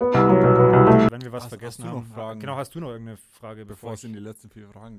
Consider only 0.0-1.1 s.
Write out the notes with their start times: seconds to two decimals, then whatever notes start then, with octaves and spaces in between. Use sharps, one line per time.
0.01 B3
0.14 C2
0.29 F#3
0.44 B2
0.58 B3
0.73 C2
0.87 A3